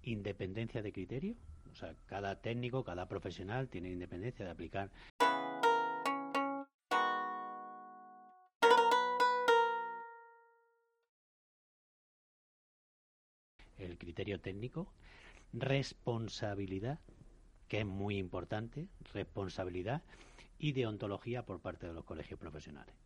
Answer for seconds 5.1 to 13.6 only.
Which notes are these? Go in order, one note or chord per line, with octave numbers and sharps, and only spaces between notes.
C#3 E3 B3 B4
A#4
C#4
C#4
D#3 G#3 B3 F#4
B2 F#3 B3 A#4
B4
A#4
B4
B4
A#4